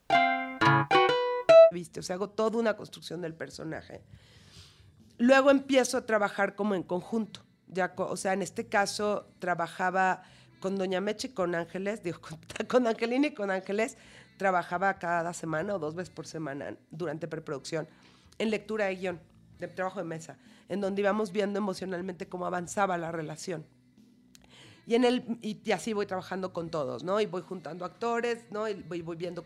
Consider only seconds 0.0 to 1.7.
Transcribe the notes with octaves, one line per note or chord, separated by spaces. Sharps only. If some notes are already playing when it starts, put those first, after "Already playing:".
C4 F5 G5
A2 C#3
F#4 B4 G5
B4
E5